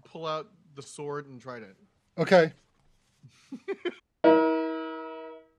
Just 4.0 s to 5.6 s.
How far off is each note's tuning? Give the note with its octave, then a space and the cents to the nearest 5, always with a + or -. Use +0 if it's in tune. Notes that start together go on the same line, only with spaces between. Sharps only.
E4 -40 A#4 +35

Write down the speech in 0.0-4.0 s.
pull out the sword and trident. Okay.